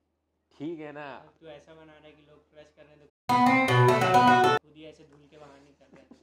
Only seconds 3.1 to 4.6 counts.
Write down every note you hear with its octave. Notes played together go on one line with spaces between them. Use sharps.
B3
C4
B2
A3
F#3
B3
F#4
A4